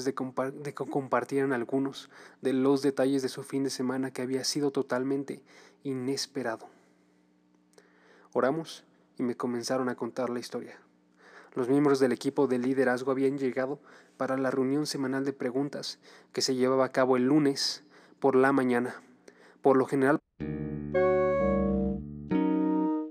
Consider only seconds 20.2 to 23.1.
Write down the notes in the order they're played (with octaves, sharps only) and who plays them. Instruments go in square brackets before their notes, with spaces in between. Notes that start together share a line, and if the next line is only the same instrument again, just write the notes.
[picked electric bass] D2 [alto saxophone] D#3
[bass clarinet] F#4 [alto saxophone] C#5
[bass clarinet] C2
[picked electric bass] F#3 C#4 [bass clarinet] D#4 [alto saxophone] A#4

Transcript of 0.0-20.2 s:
de, que compartieran algunos de los detalles de su fin de semana que había sido totalmente inesperado. Oramos y me comenzaron a contar la historia. Los miembros del equipo de liderazgo habían llegado para la reunión semanal de preguntas que se llevaba a cabo el lunes por la mañana. Por lo general